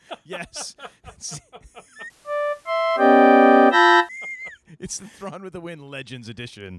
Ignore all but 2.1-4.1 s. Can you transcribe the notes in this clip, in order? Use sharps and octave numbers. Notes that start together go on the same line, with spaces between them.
D5
E5 C6
B3 C#4 G4 D5 D#5 G5
F4 A5 B5 E6 G6 A#6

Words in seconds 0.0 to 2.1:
yes. It's,